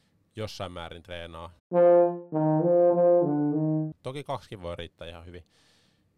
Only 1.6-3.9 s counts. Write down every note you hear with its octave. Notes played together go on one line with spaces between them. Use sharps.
F3
D#3
F3
F3
D3
D#3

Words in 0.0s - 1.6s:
jossain määrin treenaa.